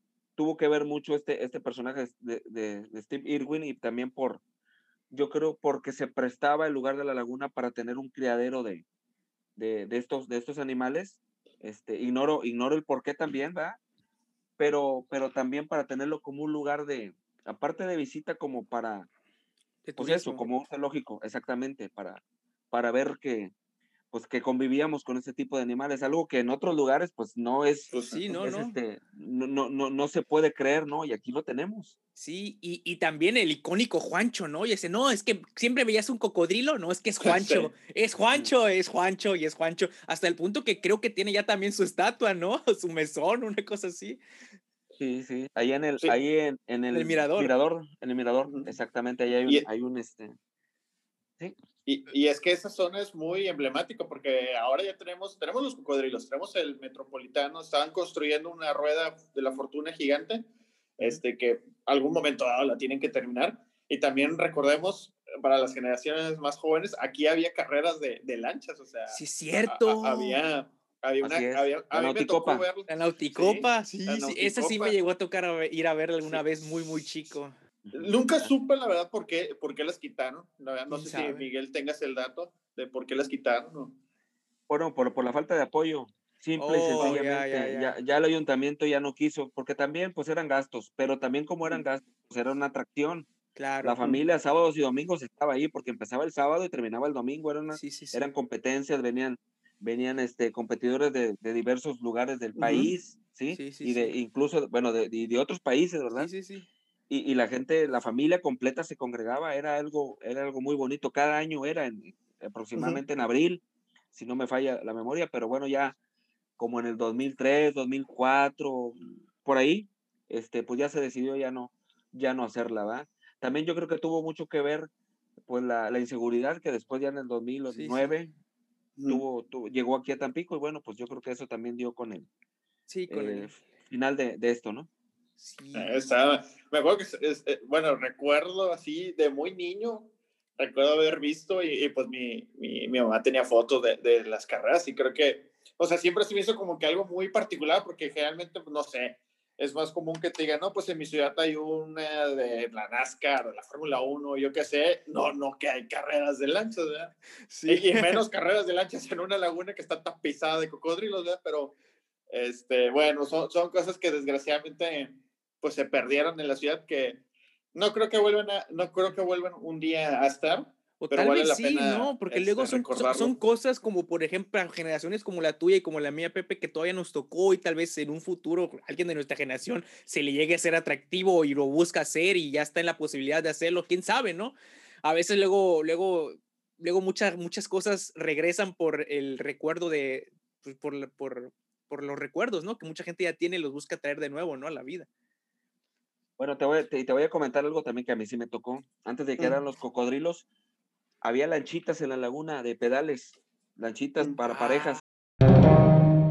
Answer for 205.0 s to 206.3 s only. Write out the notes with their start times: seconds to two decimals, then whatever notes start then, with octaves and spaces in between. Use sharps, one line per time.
205.41 C3
205.48 F#3
205.55 G2
205.63 D#3